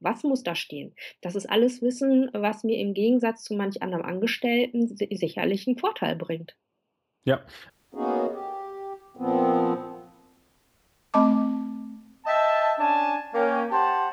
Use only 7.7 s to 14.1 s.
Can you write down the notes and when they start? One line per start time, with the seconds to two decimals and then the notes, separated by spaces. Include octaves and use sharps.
7.95 A#3 B3 C#4 D#4 F#4 G#4
8.32 G4
9.17 A#2 F3 B3 C4
11.14 A3 C4 D#5 A5 D6
12.26 D#5 E5 G5 A5
12.78 C#4 D4 G#5 A5
13.34 A#3 C#4 G5
13.71 G4 C5 F#5 A5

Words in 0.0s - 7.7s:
Was muss da stehen? Das ist alles Wissen, was mir im Gegensatz zu manch anderem Angestellten sicherlich einen Vorteil bringt. Ja,